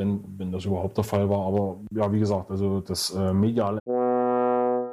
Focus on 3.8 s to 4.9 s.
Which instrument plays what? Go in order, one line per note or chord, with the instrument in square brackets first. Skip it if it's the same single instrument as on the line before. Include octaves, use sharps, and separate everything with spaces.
[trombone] B2